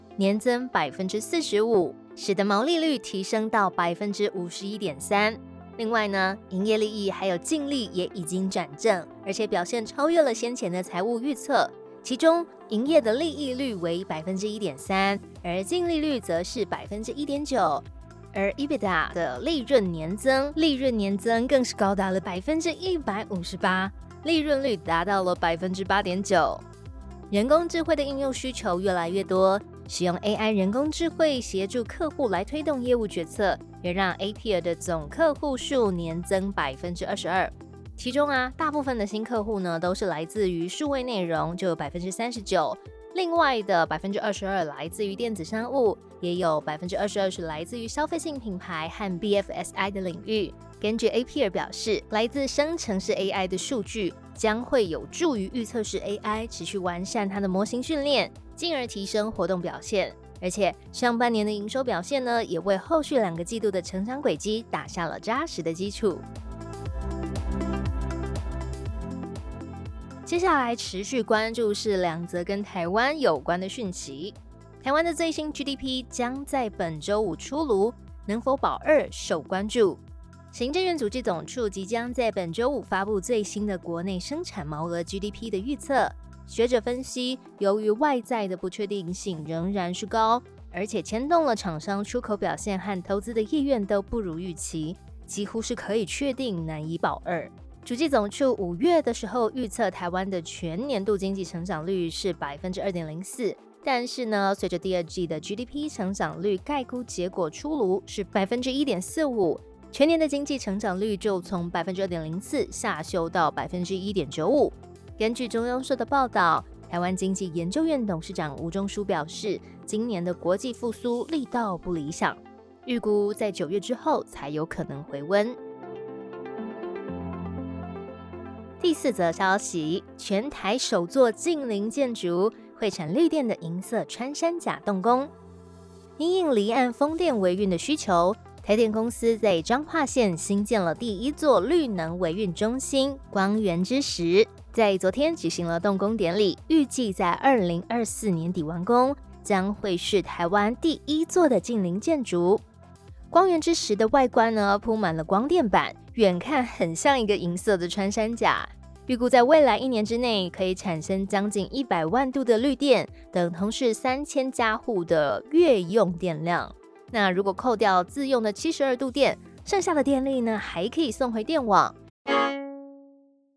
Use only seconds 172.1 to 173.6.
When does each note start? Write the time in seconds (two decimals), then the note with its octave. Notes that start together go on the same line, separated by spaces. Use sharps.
172.27 A#3 C#4 F4 G#4 C#5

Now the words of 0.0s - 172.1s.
年增百分之四十五，使得毛利率提升到百分之五十一点三。另外呢，营业利益还有净利也已经转正，而且表现超越了先前的财务预测。其中，营业的利益率为百分之一点三，而净利率则是百分之一点九，而 EBITDA 的利润年增，利润年增更是高达了百分之一百五十八，利润率达到了百分之八点九。人工智慧的应用需求越来越多，使用 AI 人工智慧协助客户来推动业务决策，也让 APR 的总客户数年增百分之二十二。其中啊，大部分的新客户呢，都是来自于数位内容，就有百分之三十九；另外的百分之二十二来自于电子商务，也有百分之二十二是来自于消费性品牌和 BFSI 的领域。根据 APR 表示，来自生成式 AI 的数据将会有助于预测式 AI 持续完善它的模型训练，进而提升活动表现。而且上半年的营收表现呢，也为后续两个季度的成长轨迹打下了扎实的基础。接下来持续关注是两则跟台湾有关的讯息。台湾的最新 GDP 将在本周五出炉，能否保二受关注。行政院组织总处即将在本周五发布最新的国内生产毛额 GDP 的预测。学者分析，由于外在的不确定性仍然是高，而且牵动了厂商出口表现和投资的意愿都不如预期，几乎是可以确定难以保二。主计总处五月的时候预测台湾的全年度经济成长率是百分之二点零四，但是呢，随着第二季的 GDP 成长率概估结果出炉是百分之一点四五，全年的经济成长率就从百分之二点零四下修到百分之一点九五。根据中央社的报道，台湾经济研究院董事长吴中书表示，今年的国际复苏力道不理想，预估在九月之后才有可能回温。第四则消息：全台首座近邻建筑会产绿电的银色穿山甲动工。因应离岸风电维运的需求，台电公司在彰化县新建了第一座绿能维运中心——光源之石，在昨天举行了动工典礼，预计在二零二四年底完工，将会是台湾第一座的近邻建筑。光源之石的外观呢，铺满了光电板，远看很像一个银色的穿山甲。预估在未来一年之内，可以产生将近一百万度的绿电，等同是三千家户的月用电量。那如果扣掉自用的七十二度电，剩下的电力呢，还可以送回电网。